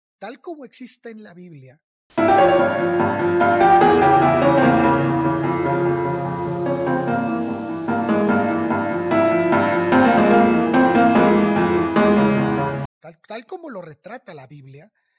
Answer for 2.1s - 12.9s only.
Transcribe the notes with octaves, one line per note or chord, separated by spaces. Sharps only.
G2 E4
G4
F3 C#5
C#5
G2
F3
G2
F3
G2 F4
F3 G4
E2 G#4
C#3 E3 G4
E2 E4
C#3 E3 C#4
C4
E2 A#3
C#3 E3
E2
C#3 E3
F2
C#3 F3
F2
C#3 F3
F2
C#3 F3
F2 C#4
C#3 F3 C4
G2 A#3
E3
G2
E3
G2 A#3
E3 G#3
G2 A#3
E3
G2
F3
G2 E4
F3
G2
F3
G2 C4
A#3
F3 G#3
F2 A#3
E3
F2 C4
E3 A#3
F2 G#3
E3
F2
E3
E2 G#3
C#3 E3
E2
C#3 E3